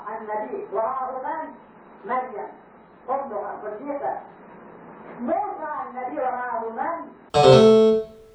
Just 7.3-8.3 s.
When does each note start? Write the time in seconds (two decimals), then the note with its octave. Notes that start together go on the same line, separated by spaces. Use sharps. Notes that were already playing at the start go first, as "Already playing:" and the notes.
7.34 D3
7.43 C3
7.52 A3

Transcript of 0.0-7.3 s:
النبي وراه من؟ مريم أمها الصديقة موسى النبي وراه من؟